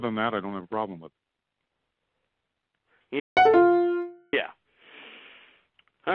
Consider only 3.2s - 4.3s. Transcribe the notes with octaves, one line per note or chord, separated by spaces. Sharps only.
F#5
A4
F4